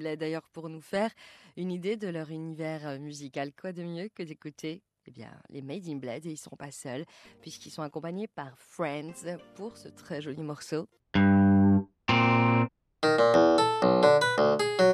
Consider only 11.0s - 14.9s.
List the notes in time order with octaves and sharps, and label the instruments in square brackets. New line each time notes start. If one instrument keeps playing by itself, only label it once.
[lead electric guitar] G2
A#2 C4
[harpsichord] D#3
A#2
E2
A4
B1
D3
B4
D2
G#4
F#3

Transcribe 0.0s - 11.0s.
Bled, d'ailleurs pour nous faire une idée de leur univers musical. Quoi de mieux que d'écouter eh bien, les Made in Bled, et ils sont pas seuls, puisqu'ils sont accompagnés par Friends pour ce très joli morceau.